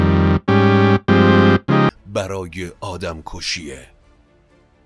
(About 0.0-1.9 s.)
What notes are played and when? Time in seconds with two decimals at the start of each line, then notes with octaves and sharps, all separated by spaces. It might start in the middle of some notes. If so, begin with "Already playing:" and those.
Already playing: F2 D#3 G3
0.48 G#2 G3 C#4 G4
1.08 G2 F3 G#3 C4 G4
1.68 C#3 F3 G#3 D#4 G4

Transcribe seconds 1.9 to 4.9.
برای آدم کشیه.